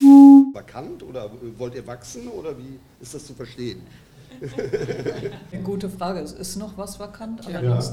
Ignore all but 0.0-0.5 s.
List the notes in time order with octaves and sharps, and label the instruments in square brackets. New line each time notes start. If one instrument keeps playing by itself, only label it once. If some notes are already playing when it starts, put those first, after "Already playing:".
[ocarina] C#4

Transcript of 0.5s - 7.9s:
vakant oder wollt ihr wachsen oder wie ist das zu verstehen? Gute Frage. Es ist noch was vakant, allerdings ja.